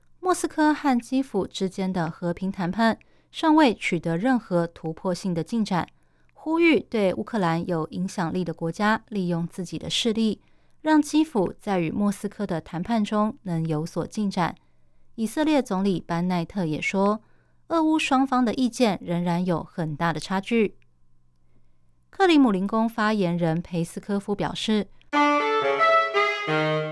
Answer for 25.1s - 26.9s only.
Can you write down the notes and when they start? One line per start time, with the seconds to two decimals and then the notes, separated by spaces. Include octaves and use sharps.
25.13 D4
25.40 A4
25.61 C#3
25.79 E5
26.14 G#4
26.47 D#3